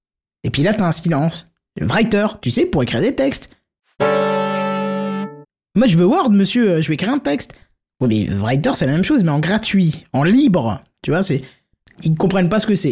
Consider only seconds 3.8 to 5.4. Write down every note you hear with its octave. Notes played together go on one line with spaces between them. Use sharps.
D3 G3 C#4 A4 C#5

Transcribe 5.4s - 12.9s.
Moi je veux Word monsieur, je vais écrire un texte. Oui mais Writer c'est la même chose mais en gratuit, en libre. Tu vois c'est ils comprennent pas ce que c'est.